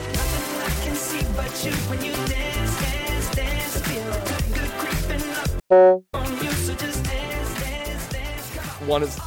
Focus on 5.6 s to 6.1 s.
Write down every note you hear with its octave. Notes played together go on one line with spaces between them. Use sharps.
F#3